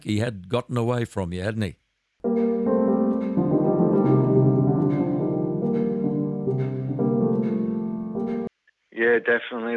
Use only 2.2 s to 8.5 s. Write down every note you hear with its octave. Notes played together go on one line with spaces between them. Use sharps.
G3 A#3
A3 C4
G3 A#3
D3 F3
D#3 G3
D#3 G3
F3 A3
D#3 G3
C3 D#3
D#3 G3
C3
D3
C3
D3
D3 F3
D3 F3
D#3 G3
G3 A#3
D3
C3
D3
G3 A#3
F3 A3
G3 A#3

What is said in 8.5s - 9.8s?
Yeah, definitely.